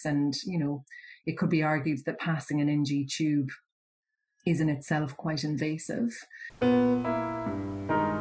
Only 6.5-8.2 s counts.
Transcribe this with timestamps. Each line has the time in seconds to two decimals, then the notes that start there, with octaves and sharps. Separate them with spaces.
6.61 A#2 B3
7.04 A#3 E4
7.46 G2
7.89 D#3 G#3 D#4 A#4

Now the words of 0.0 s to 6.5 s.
And, you know, it could be argued that passing an NG tube is in itself quite invasive,